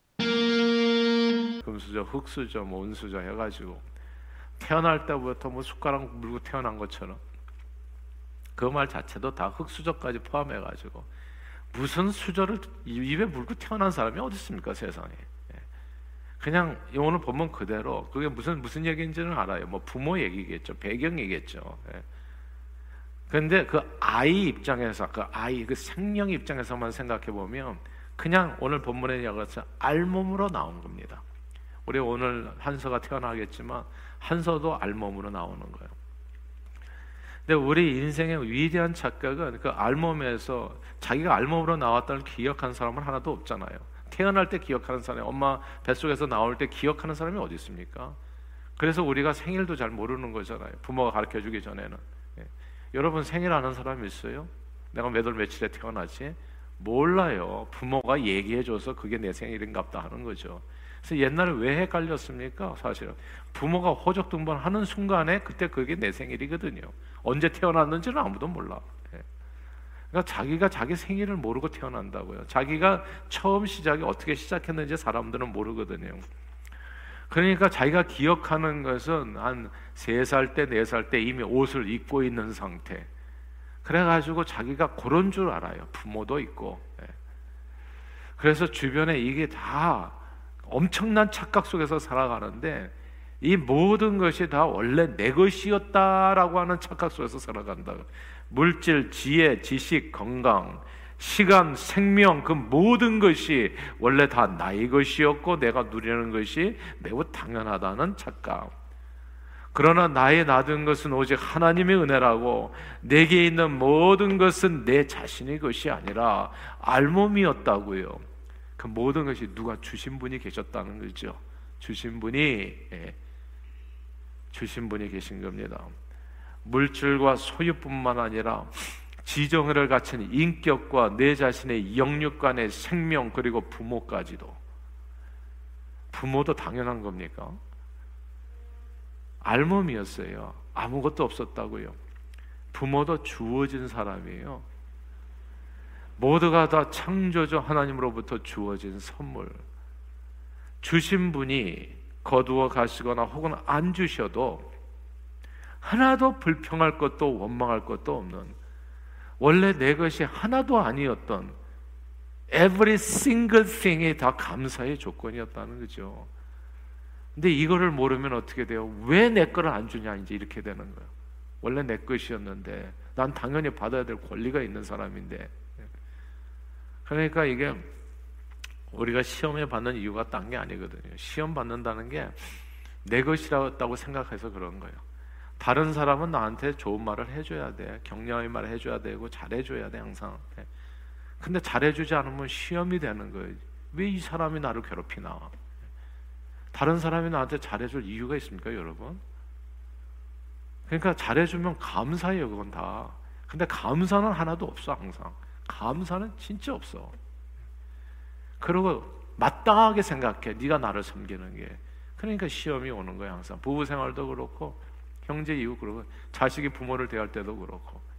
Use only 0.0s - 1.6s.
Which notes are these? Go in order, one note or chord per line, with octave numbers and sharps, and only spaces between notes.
A#3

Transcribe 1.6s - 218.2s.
금수저, 흙수저, 뭐 은수저 해가지고 태어날 때부터 뭐 숟가락 물고 태어난 것처럼 그 말 자체도 다 흙수저까지 포함해 가지고 무슨 수저를 입에 물고 태어난 사람이 어디 있습니까 세상에? 그냥 오늘 본문 그대로 그게 무슨 무슨 얘기인지는 알아요. 뭐 부모 얘기겠죠, 배경이겠죠. 예. 그런데 그 아이 입장에서 그 아이 그 생명 입장에서만 생각해 보면 그냥 오늘 본문의 이야기가 알몸으로 나온 겁니다. 우리 오늘 한서가 태어나겠지만 한서도 알몸으로 나오는 거예요. 근데 우리 인생의 위대한 착각은 그 알몸에서 자기가 알몸으로 나왔다는 기억한 사람은 하나도 없잖아요. 태어날 때 기억하는 사람이 엄마 뱃속에서 나올 때 기억하는 사람이 어디 있습니까? 그래서 우리가 생일도 잘 모르는 거잖아요. 부모가 가르쳐 주기 전에는. 예. 여러분 생일 아는 사람 있어요? 내가 몇 월 며칠에 태어났지? 몰라요. 부모가 얘기해 줘서 그게 내 생일인갑다 하는 거죠. 그래서 옛날에 왜 헷갈렸습니까? 사실은 부모가 호적 등본하는 순간에 그때 그게 내 생일이거든요. 언제 태어났는지는 아무도 몰라. 그러니까 자기가 자기 생일을 모르고 태어난다고요. 자기가 처음 시작이 어떻게 시작했는지 사람들은 모르거든요. 그러니까 자기가 기억하는 것은 한세살 때, 네살때 이미 옷을 입고 있는 상태. 그래가지고 자기가 그런 줄 알아요. 부모도 있고. 예. 그래서 주변에 이게 다 엄청난 착각 속에서 살아가는데 이 모든 것이 다 원래 내 것이었다라고 하는 착각 속에서 살아간다. 물질, 지혜, 지식, 건강, 시간, 생명, 그 모든 것이 원래 다 나의 것이었고 내가 누리는 것이 매우 당연하다는 착각. 그러나 나의 놔둔 것은 오직 하나님의 은혜라고 내게 있는 모든 것은 내 자신의 것이 아니라 알몸이었다고요. 그 모든 것이 누가 주신 분이 계셨다는 거죠. 주신 분이 예, 주신 분이 계신 겁니다. 물질과 소유뿐만 아니라 지정을 갖춘 인격과 내 자신의 영육 간의 생명 그리고 부모까지도 부모도 당연한 겁니까? 알몸이었어요. 아무것도 없었다고요. 부모도 주어진 사람이에요. 모두가 다 창조주 하나님으로부터 주어진 선물. 주신 분이 거두어 가시거나 혹은 안 주셔도 하나도 불평할 것도 원망할 것도 없는 원래 내 것이 하나도 아니었던 every single thing이 다 감사의 조건이었다는 거죠. 근데 이거를 모르면 어떻게 돼요? 왜 내 거를 안 주냐 이제 이렇게 되는 거예요. 원래 내 것이었는데 난 당연히 받아야 될 권리가 있는 사람인데 그러니까 이게 우리가 시험에 받는 이유가 딴 게 아니거든요. 시험 받는다는 게 내 것이라고 생각해서 그런 거예요. 다른 사람은 나한테 좋은 말을 해줘야 돼. 격려의 말을 해줘야 되고 잘해줘야 돼 항상. 네. 근데 잘해주지 않으면 시험이 되는 거예요. 왜 이 사람이 나를 괴롭히나? 다른 사람이 나한테 잘해줄 이유가 있습니까, 여러분? 그러니까 잘해주면 감사해요, 그건 다. 근데 감사는 하나도 없어, 항상. 감사는 진짜 없어. 그리고 마땅하게 생각해. 네가 나를 섬기는 게. 그러니까 시험이 오는 거야 항상. 부부 생활도 그렇고 형제 이웃 그러고 자식이 부모를 대할 때도 그렇고.